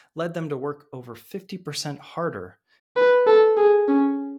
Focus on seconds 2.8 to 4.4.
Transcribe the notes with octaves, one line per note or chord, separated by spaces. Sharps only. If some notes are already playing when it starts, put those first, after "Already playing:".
B4
A4
G#4
C#4